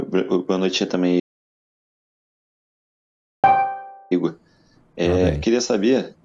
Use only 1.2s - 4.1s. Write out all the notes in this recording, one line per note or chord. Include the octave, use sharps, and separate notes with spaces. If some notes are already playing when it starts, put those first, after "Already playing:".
G5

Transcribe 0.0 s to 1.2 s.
boa noite também,